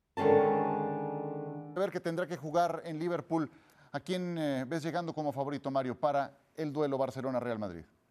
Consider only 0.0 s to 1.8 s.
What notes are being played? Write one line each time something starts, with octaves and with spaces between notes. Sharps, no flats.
D3 D#3 G#3 C#4 A5